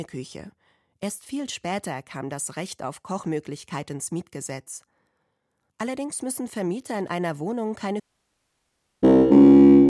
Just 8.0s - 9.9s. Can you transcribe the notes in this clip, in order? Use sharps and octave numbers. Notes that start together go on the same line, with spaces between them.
C2
C#2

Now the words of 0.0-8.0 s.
Küche. Erst viel später kam das Recht auf Kochmöglichkeit ins Mietgesetz. Allerdings müssen Vermieter in einer Wohnung keine